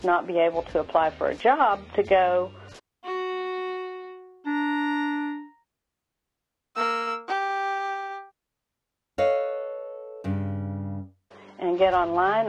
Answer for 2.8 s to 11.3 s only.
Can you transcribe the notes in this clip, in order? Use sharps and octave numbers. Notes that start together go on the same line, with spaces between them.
F#4
D4 A#5
A#3 E6
G4
A4 B4 C#5 D#5 F5
G2 C#3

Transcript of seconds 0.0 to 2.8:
not be able to apply for a job to go